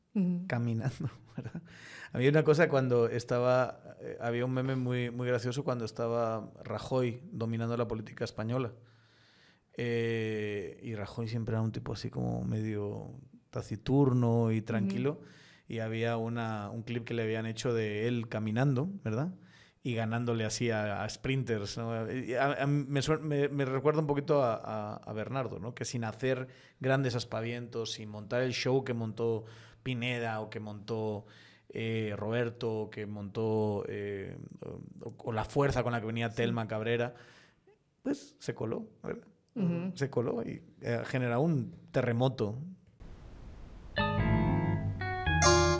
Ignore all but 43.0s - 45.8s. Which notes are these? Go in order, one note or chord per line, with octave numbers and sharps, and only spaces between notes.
G#1 G#3 D5 A5 D#6
A1 A2 D#3 F3 E4
G1 C4
F#4
E2 D#3 E3 G#5
F4 D5 F5